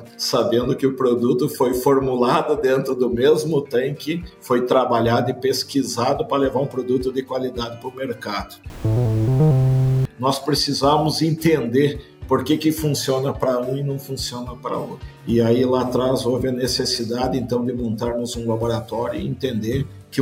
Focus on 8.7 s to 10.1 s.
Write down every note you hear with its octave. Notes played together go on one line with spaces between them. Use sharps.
A2
B2
A2
C3
D#3
C3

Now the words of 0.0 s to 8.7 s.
sabendo que o produto foi formulado dentro do mesmo tanque, foi trabalhado e pesquisado para levar um produto de qualidade para o mercado.